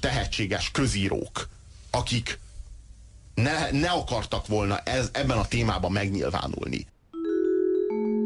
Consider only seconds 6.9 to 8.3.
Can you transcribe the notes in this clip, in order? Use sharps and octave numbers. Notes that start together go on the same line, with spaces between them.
E4
G#4
F#4
F#4
G#4
A3
A3